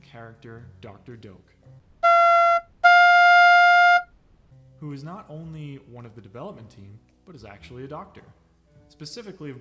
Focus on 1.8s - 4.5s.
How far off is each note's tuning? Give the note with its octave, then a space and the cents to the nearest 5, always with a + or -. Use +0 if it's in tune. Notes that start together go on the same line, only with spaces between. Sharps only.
F5 -35
F5 +15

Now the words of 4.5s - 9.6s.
who is not only one of the development team, but is actually a doctor, specifically of